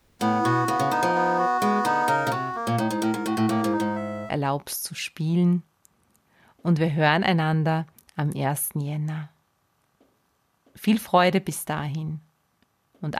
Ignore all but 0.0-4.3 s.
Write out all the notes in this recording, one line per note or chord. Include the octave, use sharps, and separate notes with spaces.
A2 B3
B2 F#4
C#3 B3
C#3
D3 D#4
F3
B3
F#4
G#3 B3
D3 D#4
C#3 A#4
C#3
C3 F#4
A#3
A#2
A2 D#4
G#2
A2 A#4
G#2
A2 F#4
A2
A2 A#3
G#2
D#4
G#2
E5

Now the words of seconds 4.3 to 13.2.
erlaubst zu spielen, und wir hören einander am 1. Jänner. Viel Freude bis dahin und